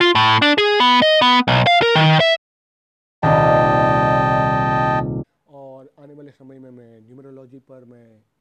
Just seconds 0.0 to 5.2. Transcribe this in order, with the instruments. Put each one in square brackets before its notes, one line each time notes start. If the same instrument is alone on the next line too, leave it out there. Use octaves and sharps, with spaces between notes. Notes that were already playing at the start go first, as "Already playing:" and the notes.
[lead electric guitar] F4
A2
D4
G#4
B3
D#5
B3
B1
F5
A#4
D#3
E5
[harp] D#1 C2 [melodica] D#5 G5 A5